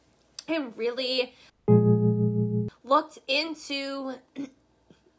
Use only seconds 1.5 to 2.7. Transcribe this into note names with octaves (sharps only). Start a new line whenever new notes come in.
A#2 F3 G#3 G#4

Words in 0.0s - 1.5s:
And really